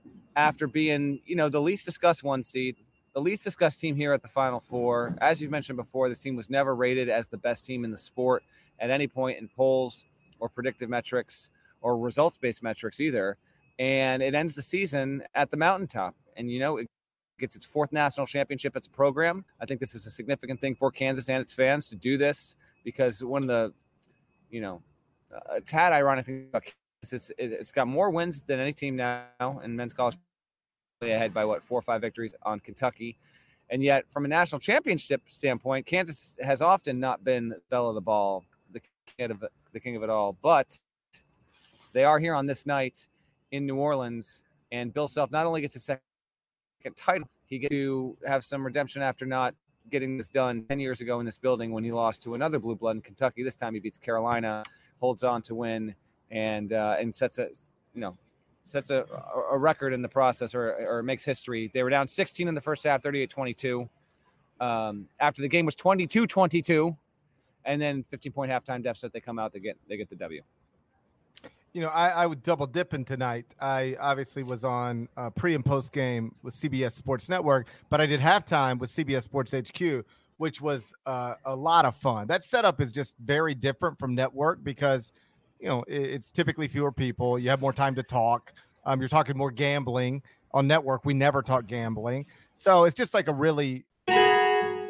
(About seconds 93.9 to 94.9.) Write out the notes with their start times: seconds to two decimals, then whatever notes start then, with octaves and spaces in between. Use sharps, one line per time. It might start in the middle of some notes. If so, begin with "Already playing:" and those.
94.08 F#4
94.11 A#5
94.13 B5
94.16 G#4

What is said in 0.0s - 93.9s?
after being, you know, the least discussed one seed, the least discussed team here at the Final Four? As you've mentioned before, this team was never rated as the best team in the sport at any point in polls or predictive metrics or results based metrics either. And it ends the season at the mountaintop. And, you know, it gets its fourth national championship as a program. I think this is a significant thing for Kansas and its fans to do this because one of the, you know, a tad ironic thing about Kansas, it's, it's got more wins than any team now in men's college ahead by what four or five victories on Kentucky. And yet, from a national championship standpoint, Kansas has often not been bell of the ball, the king of the king of it all. But they are here on this night in New Orleans, and Bill Self not only gets a second title. He get to have some redemption after not getting this done 10 years ago in this building when he lost to another blue blood in Kentucky. This time he beats Carolina, holds on to win, and uh, and sets a you know sets a, a record in the process or, or makes history. They were down 16 in the first half, 38 22. Um, after the game was 22 22, and then 15 point halftime deficit, they come out, they get they get the W you know, I, I would double dipping tonight. I obviously was on uh, pre and post game with CBS Sports Network, but I did halftime with CBS Sports HQ, which was uh, a lot of fun. That setup is just very different from network because, you know, it, it's typically fewer people. You have more time to talk. Um, you're talking more gambling on network. We never talk gambling, so it's just like a really.